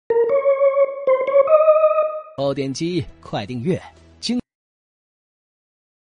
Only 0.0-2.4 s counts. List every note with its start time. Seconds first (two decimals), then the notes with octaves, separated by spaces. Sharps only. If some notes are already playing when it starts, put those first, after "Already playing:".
0.10 A#4
0.29 C#5
1.07 C5
1.27 C#5
1.47 D#5